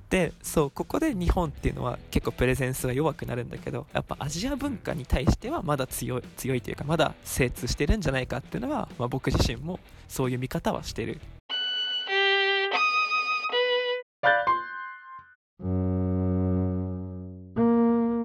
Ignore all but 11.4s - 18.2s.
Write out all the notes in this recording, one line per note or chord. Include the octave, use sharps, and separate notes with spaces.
F#6
G4
D#6
B4
D5 F5 B5 F#6 G6 A6
C6
F#2
A#3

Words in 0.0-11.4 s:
でそうここで日本っていうのは結構プレゼンスが弱くなるんだけどやっぱアジア文化に対してはまだ強い強いというかまだ精通してるんじゃないかっていうのは、まあ、僕自身もそういう見方はしてる。